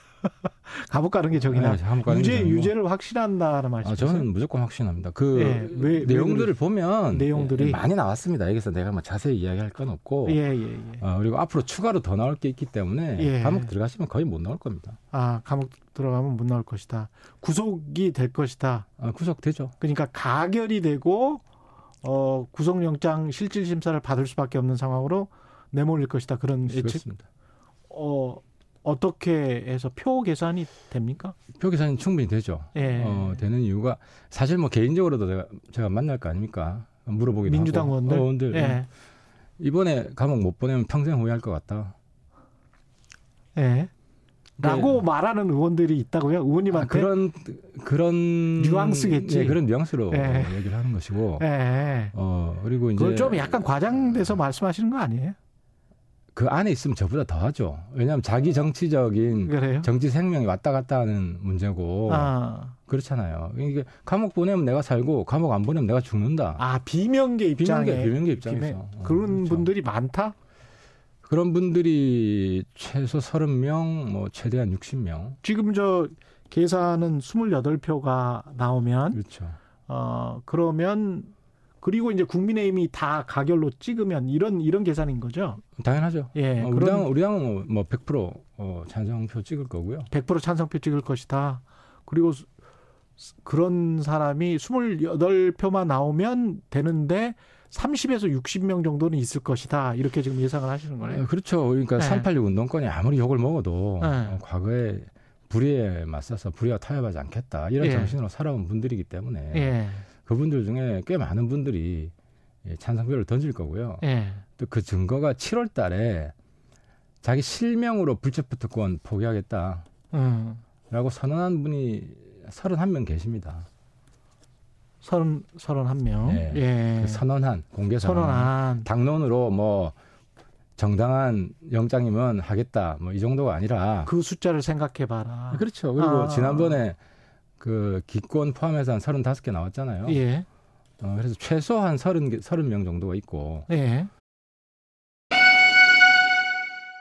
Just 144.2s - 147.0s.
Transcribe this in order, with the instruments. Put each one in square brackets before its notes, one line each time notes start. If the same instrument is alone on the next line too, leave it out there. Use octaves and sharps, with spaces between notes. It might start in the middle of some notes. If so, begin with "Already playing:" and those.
[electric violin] F#5 F#6